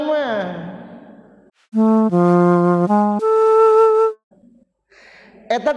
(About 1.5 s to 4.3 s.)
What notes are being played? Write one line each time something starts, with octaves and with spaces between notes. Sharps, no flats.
A3
F3
G#3
A4